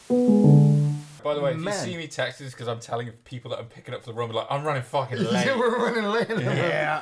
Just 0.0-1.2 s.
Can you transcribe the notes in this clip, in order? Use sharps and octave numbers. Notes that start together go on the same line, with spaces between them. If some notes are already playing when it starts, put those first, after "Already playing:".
B3
G#3
D3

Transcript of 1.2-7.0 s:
By the way, if you see me text this because I'm telling people that I'm picking up for the run, like I'm running fucking late. yeah, we're running late. Yeah.